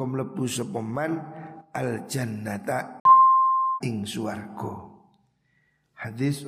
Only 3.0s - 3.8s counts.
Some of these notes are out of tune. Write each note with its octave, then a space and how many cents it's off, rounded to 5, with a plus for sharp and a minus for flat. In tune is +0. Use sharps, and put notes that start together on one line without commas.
C6 +10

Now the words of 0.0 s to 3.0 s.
mlebu sapa man al jannata